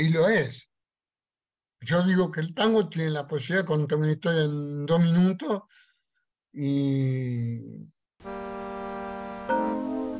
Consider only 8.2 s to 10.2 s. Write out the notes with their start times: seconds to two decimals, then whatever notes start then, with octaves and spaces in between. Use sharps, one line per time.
8.25 G3 A#3 G4
9.49 A3 C4 D#4 C5 A#5 F#6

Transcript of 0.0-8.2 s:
y lo es. Yo digo que el tango tiene la posibilidad de contar una historia en dos minutos y...